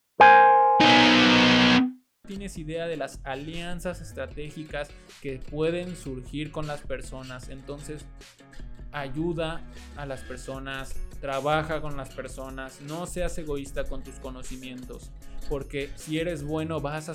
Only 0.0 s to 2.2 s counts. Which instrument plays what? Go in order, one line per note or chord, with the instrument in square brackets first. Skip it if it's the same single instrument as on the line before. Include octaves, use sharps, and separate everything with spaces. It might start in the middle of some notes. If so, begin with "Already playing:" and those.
[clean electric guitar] A#4 C5 G#5
[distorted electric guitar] B3 D#4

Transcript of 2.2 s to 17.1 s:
tienes idea de las alianzas estratégicas que pueden surgir con las personas. Entonces, ayuda a las personas, trabaja con las personas, no seas egoísta con tus conocimientos, porque si eres bueno vas a